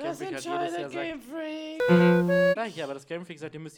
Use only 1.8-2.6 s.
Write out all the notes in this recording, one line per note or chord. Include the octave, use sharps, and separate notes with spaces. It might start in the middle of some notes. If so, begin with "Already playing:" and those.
Already playing: B4
F3
C#5